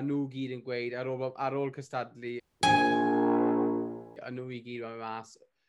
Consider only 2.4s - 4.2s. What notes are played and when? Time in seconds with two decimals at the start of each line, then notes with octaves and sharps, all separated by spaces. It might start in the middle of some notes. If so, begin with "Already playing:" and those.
2.63 A#1 G#5